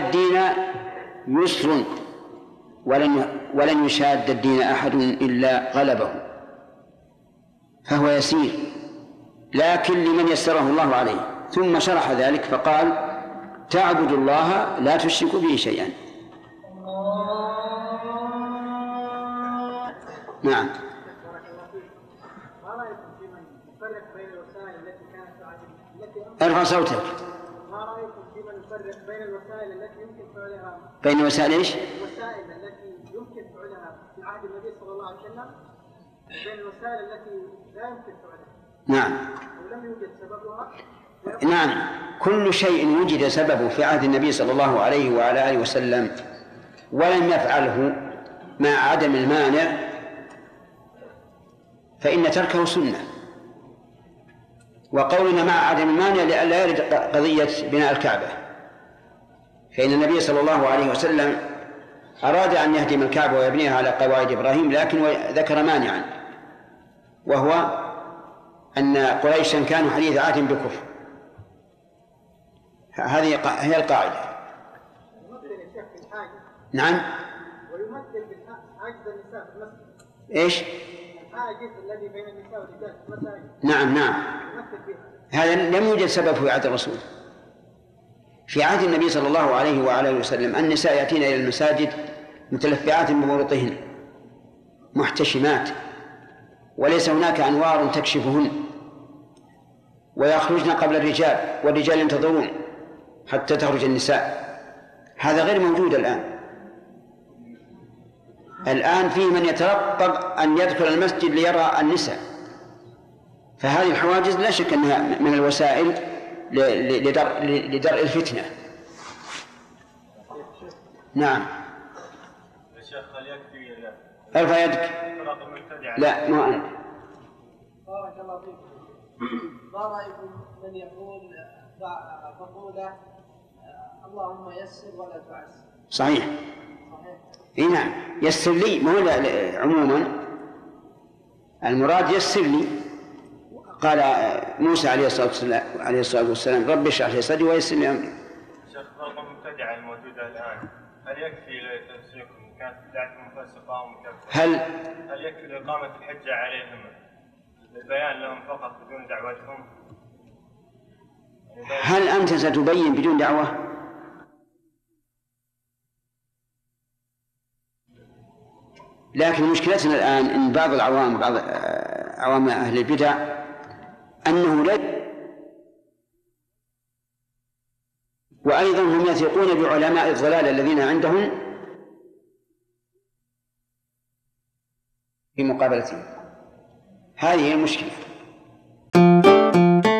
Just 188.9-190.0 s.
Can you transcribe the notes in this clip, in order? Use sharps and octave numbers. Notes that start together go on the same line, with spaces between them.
F3
A3 D4 G4
F3
A3